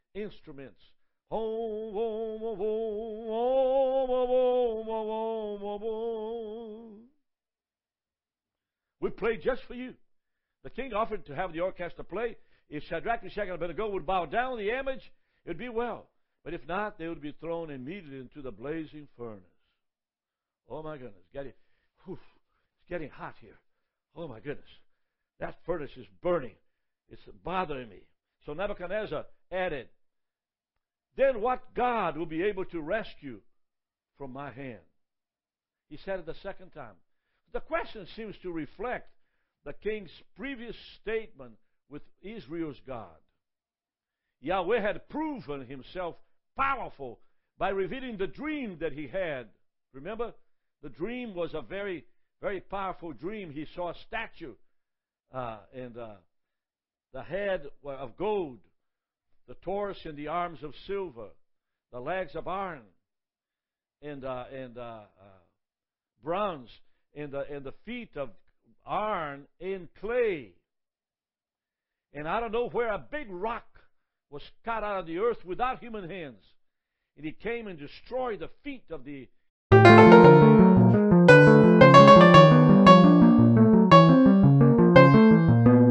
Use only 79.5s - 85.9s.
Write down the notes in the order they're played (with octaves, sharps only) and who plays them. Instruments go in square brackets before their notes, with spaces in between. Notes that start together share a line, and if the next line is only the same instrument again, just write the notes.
[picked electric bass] A2 [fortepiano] G4
[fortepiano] F4
[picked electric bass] A3
[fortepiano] A4
[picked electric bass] F3
[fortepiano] A#4
[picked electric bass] D3 [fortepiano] A#4
[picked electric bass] A3
F#3
A#2
G#3
F3
[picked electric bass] D3 [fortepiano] B4
[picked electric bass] A3
F3
[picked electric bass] C#3 [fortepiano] C5
[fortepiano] C#5
[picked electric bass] G#3
[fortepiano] C#5
[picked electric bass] F3 [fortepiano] D5
[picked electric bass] D#3 [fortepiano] C#5
[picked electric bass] B3
G3
[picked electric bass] F3 [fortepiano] C#5
[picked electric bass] D4
A#3
A#2
A3
F#3
[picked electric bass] E3 [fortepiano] C#5
[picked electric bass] C4
G3
C#3
A#3
F3
[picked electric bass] C#3 [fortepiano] C5
[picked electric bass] A3
E3
A#2
B3